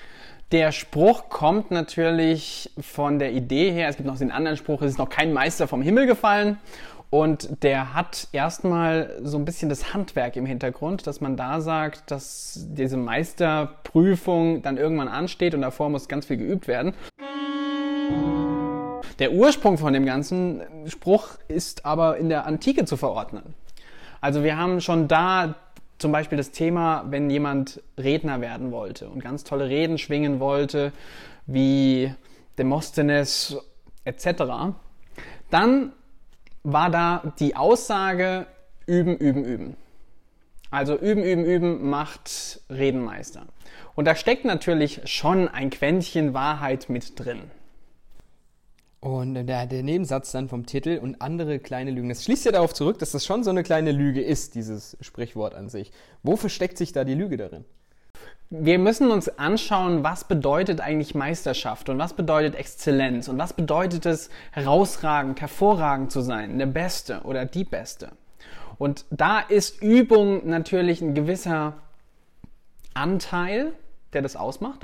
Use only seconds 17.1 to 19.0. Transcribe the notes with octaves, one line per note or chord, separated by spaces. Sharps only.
C#4 D4
B1 D#3 E3 B3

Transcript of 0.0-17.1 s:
Der Spruch kommt natürlich von der Idee her, es gibt noch den anderen Spruch, es ist noch kein Meister vom Himmel gefallen. Und der hat erstmal so ein bisschen das Handwerk im Hintergrund, dass man da sagt, dass diese Meisterprüfung dann irgendwann ansteht und davor muss ganz viel geübt werden.